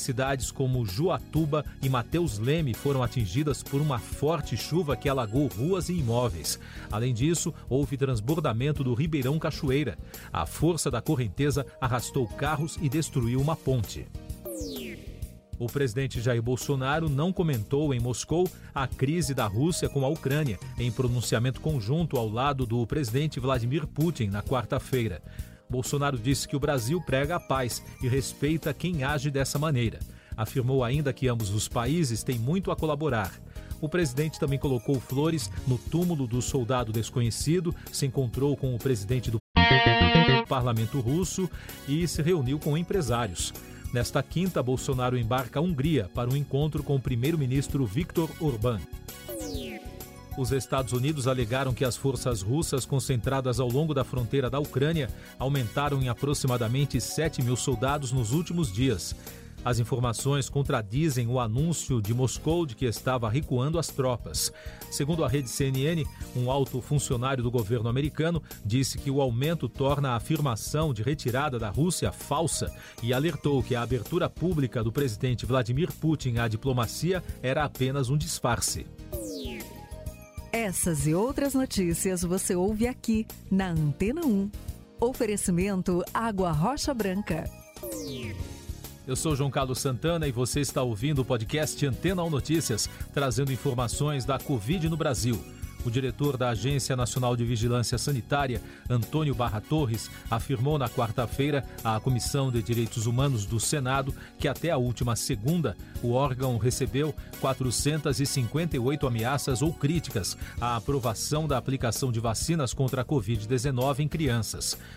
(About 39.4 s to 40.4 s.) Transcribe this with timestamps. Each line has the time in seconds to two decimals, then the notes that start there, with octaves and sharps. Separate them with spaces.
39.57 F2 A#3
39.71 C3
39.86 A#2
40.01 F2
40.15 E3
40.28 C3